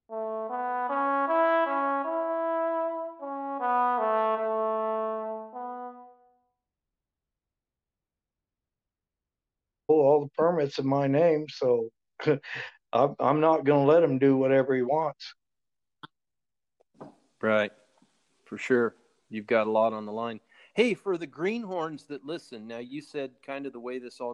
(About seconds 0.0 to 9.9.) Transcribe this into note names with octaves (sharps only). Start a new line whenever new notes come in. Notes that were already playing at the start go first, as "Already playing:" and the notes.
A3
B3
C#4
E4
C#4
E4
C#4
B3
A3
A3
B3